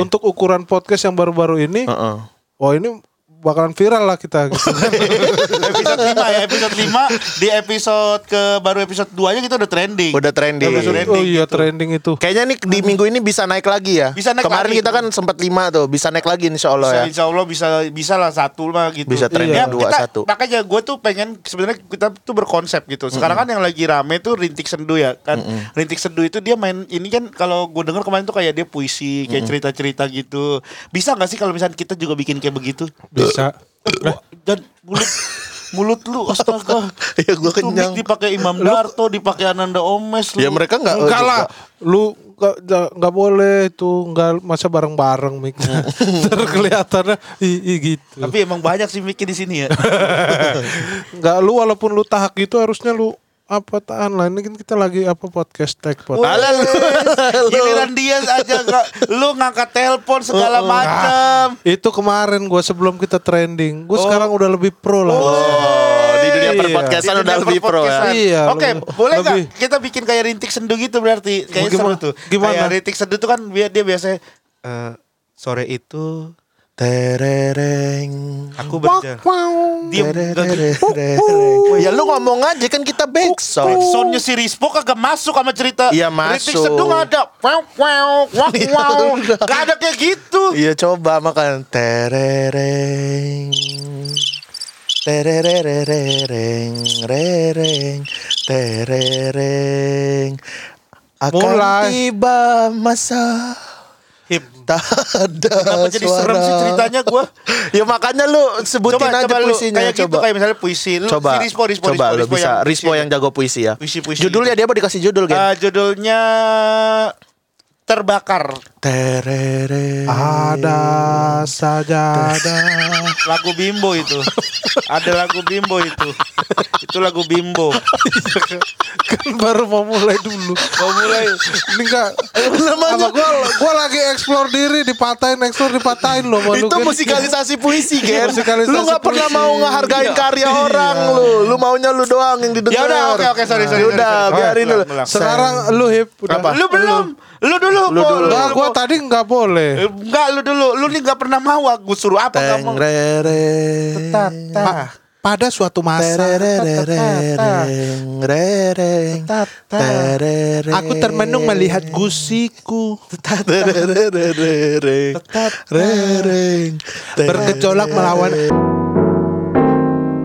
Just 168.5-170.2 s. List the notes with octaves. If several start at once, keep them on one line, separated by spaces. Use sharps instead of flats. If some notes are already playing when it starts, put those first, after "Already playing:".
Already playing: F#2 E3 A3 B3
F#2 E3 A3
D#3 F#3 A3 C4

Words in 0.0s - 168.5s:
untuk ukuran podcast yang baru-baru ini. Heeh. Oh ini bakalan viral lah kita gitu. episode 5 ya, episode 5 di episode ke baru episode 2 nya kita udah trending. Udah trending. Udah trending oh iya gitu. trending itu. Kayaknya nih di minggu ini bisa naik lagi ya. Bisa naik Kemarin lagi. kita kan sempat lima tuh, bisa naik lagi insya Allah Bisa, ya. insya Allah bisa bisa lah satu lah gitu. Bisa trending Ya, dua, kita- satu. Makanya gue tuh pengen sebenarnya kita tuh berkonsep gitu. Sekarang kan yang lagi rame tuh rintik sendu ya kan. Rintik sendu itu dia main ini kan kalau gue dengar kemarin tuh kayak dia puisi kayak cerita-cerita gitu. Bisa nggak sih kalau misalnya kita juga bikin kayak begitu? Bisa. Wah, Dan mulut mulut lu astaga. Ya, gua Itu kenyang. mic dipakai Imam Darto, dipakai Ananda Omes lu. Ya mereka nggak Enggak lah. Lu nggak boleh tuh nggak masa bareng-bareng mik. Ntar kelihatannya i, i gitu. Tapi emang banyak sih mic di sini ya. Nggak lu walaupun lu tahak gitu harusnya lu apa tahan lah ini kan kita lagi apa podcast tag podcast. Alah, lu. Giliran dia aja nggak- lu ngangkat telepon segala macam. Itu kemarin gue sebelum kita trending, gue sekarang udah lebih pro lah. Oh, di dunia Iya. perpodcastan Di udah dunia lebih pro ya. Iya, Oke, lebih- boleh nggak kita bikin kayak rintik sendu gitu berarti? Kayak Gimana? seru tuh. Gimana? Kayak rintik sendu tuh kan dia, dia biasanya eh, sore itu Terereng. aku berjalan. Diem. Terereng. Ya lu ngomong aja kan kita backsound. Soundnya si Rispo kagak masuk sama cerita. Iya, Rintik masuk. sendu nggak ada. Wow, wow, wow, wow. Gak ada kayak gitu. Iya coba makan terereng. Terereng, rereng, terereng. Akan Mulai. tiba masa Hip. tak ada Kenapa jadi suara. serem sih ceritanya gua? Ya makanya lu sebutin Coba, aja coba lu puisinya kayak gitu coba. kayak misalnya puisi lu coba, si Rispo, Rispo, coba Rispo, lu Rispo bisa yang Rispo yang jago puisi ya. Puisi-puisi Judulnya dia apa dikasih judul kan? Eh, judulnya terbakar Terereng. Ada sajadah. lagu bimbo itu ada lagu bimbo itu itu lagu bimbo kan baru mau mulai dulu. mau mulai Ini enggak sama gua gua lagi explore diri dipatahin explore dipatahin loh sama lu, Itu Gen. musikalisasi puisi, Gen. Musikalisasi Lu gak pernah mau ngehargain karya orang lu. Lu maunya lu doang yang didengar. Ya udah, oke, oke, sorry, sorry, udah, sorry, sorry. biarin dulu. Sekarang lu hip udah. Apa? lu belum lu dulu Lu dulu. Enggak, gua tadi enggak boleh. enggak lu dulu. Lu nih nggak pernah mau aku suruh apa Teng mau. Tata. Pada suatu masa. aku termenung melihat gusiku. Bergejolak melawan